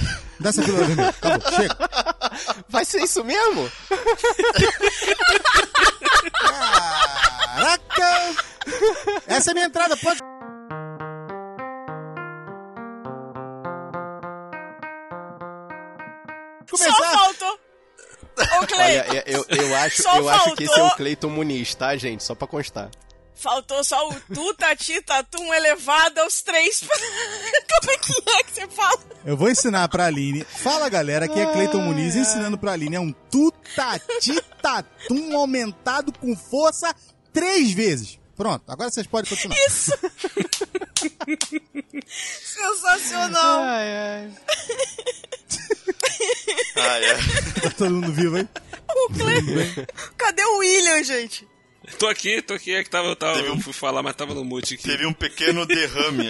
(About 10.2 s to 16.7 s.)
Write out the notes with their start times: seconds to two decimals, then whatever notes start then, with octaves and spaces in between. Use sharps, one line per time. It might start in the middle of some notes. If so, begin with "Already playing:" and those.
Already playing: C4
10.41 A#3
10.71 D#3
11.00 D#3
11.29 G3
11.59 C4
11.88 D#3
12.17 F4
12.47 G3
12.77 A#3
13.05 C3
13.35 C3
13.65 F3
13.94 F3
14.23 F3
14.53 D#4
14.83 D#4
15.11 F3
15.41 F3
15.70 D#4
15.99 D#4
16.28 D#4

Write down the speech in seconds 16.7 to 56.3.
Só começar. faltou. Ô, Clay, Olha, eu, eu acho, Só eu acho que esse é faltou- o Cleiton Muniz, tá, gente? Só pra constar. faltou só o tu, tati, tatum elevado aos três. Como é que é que você fala? Eu vou ensinar pra Aline. Fala galera, aqui é Cleiton Muniz ensinando pra Aline. É um tutati-tatum aumentado com força três vezes. Pronto, agora vocês podem continuar. Isso! Sensacional! Ai, ai. Ah, é. Tá todo mundo vivo, hein? O Clay... Cadê o William, gente? Tô aqui, tô aqui, é que tava, eu, tava, Teve um- eu fui falar, mas tava no mute aqui. Teve um pequeno derrame